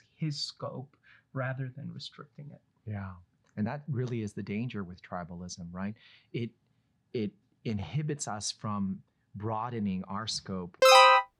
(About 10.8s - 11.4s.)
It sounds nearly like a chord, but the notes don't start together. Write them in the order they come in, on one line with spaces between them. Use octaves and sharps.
C5 E6 D#6 G5 B5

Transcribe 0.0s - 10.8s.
his scope rather than restricting it. Yeah. And that really is the danger with tribalism, right? It it inhibits us from broadening our scope